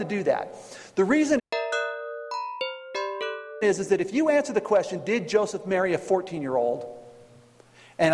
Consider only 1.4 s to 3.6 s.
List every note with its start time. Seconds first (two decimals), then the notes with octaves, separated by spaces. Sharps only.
1.52 A#4 D5 E5 A#5
1.72 A#4 D5 D#6 F#6
2.31 A#5 B5
2.61 C5
2.95 G4 D5 B5 C6
3.21 A4 D5 F#6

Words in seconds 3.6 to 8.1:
is, is that if you answer the question, did Joseph marry a 14 year old? And